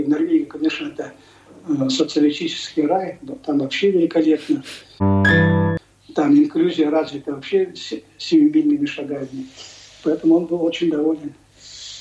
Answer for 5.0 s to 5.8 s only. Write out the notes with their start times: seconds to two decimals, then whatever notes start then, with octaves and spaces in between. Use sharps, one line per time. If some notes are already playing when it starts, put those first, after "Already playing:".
Already playing: G2
5.25 G#6
5.29 E3 A6